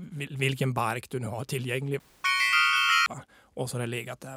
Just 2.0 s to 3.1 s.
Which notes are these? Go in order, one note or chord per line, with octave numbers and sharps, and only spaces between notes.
C#6 F#6 A#6 C#7 D7 G7
B6 C7 D7 E7
D#6 F6 C7 D7 E7 G7
F#6 E7 G7
E6 A#6 C7 D#7 F#7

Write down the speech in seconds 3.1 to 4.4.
Va? Och så har det legat där.